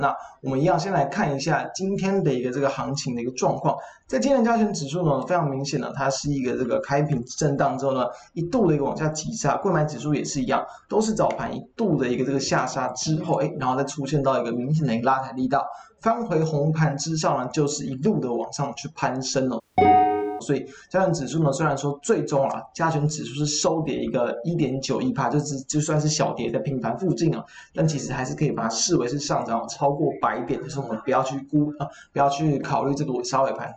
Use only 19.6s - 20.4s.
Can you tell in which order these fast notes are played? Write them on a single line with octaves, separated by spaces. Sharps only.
F#5 G#4 D#4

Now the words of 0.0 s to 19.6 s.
那我们一样先来看一下今天的一个这个行情的一个状况，在今天的加权指数呢，非常明显的它是一个这个开平震荡之后呢，一度的一个往下急杀，柜买指数也是一样，都是早盘。一度的一个这个下杀之后，哎，然后再出现到一个明显的一个拉抬力道，翻回红盘之上呢，就是一路的往上去攀升了。